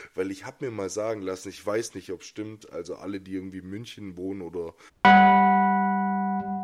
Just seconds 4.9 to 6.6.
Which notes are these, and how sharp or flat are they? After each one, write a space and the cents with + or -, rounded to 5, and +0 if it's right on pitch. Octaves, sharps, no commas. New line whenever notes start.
G3 +0 F#5 -5 B5 -15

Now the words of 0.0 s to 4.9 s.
Weil ich habe mir mal sagen lassen, ich weiß nicht, ob stimmt, also alle, die irgendwie in München wohnen oder